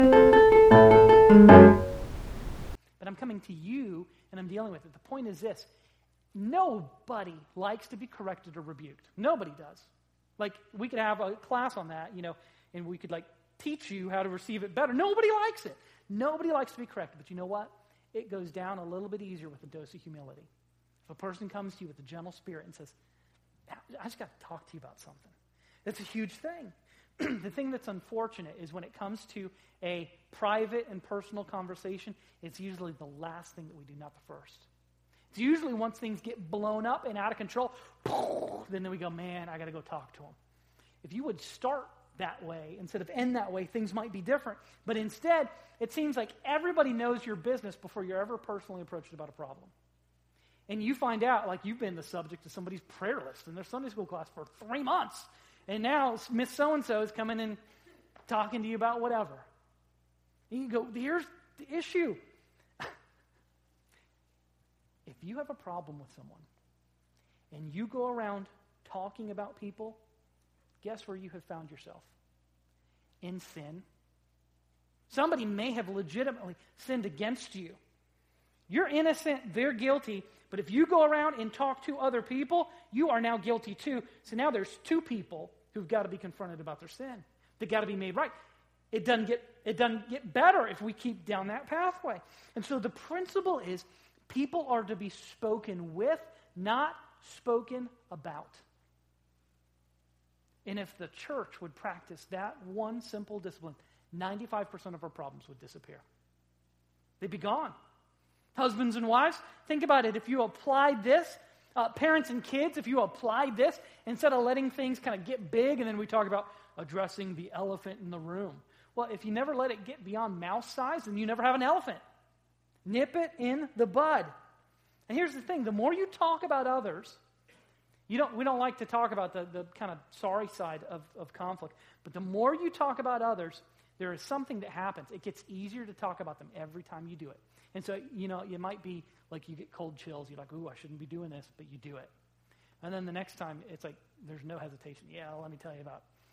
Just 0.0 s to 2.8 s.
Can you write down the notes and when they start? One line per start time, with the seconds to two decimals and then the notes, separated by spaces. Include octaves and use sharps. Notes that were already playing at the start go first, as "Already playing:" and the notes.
Already playing: C4
0.13 A4
0.33 A4
0.52 A4
0.71 A2 A4
0.91 A4
1.09 A4
1.30 G#3
1.49 F#2 A4